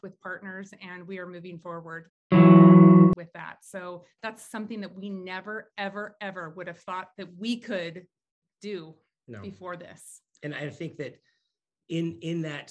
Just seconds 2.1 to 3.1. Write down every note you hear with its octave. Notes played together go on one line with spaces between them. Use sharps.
E3 F#3